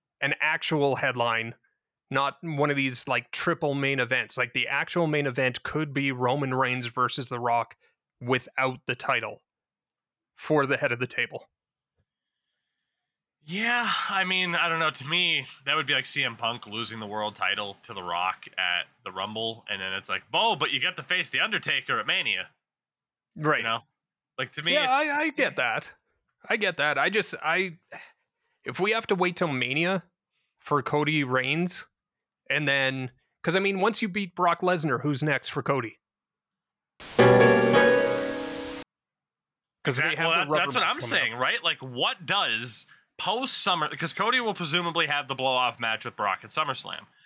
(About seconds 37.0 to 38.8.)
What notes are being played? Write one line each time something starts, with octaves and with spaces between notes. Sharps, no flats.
B2 G3 C#4
A#3 C#5
C#4 D#4 B4 C#5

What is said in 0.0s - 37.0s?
an actual headline, not one of these like triple main events. Like the actual main event could be Roman Reigns versus The Rock without the title for the head of the table. Yeah, I mean, I don't know. To me, that would be like CM Punk losing the world title to The Rock at the Rumble, and then it's like, "Bo, but you get to face the Undertaker at Mania." Right. You know, like to me, yeah, it's, I, I get that. I get that. I just I if we have to wait till Mania for Cody Reigns, and then because I mean, once you beat Brock Lesnar, who's next for Cody?